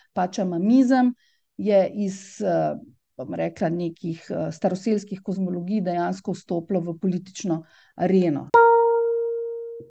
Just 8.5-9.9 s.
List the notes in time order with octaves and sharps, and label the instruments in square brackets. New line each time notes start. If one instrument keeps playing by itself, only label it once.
[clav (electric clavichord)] A#4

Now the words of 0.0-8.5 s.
pačamamizem, je iz. Bom rekla, nekih staroseljskih kozmologij dejansko vstopilo v politično areno.